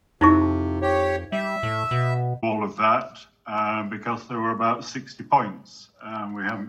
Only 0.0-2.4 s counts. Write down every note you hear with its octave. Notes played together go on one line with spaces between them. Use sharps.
F2 C3 D#4 E4 C#6
G4 C#5
G3 E5
A2
B2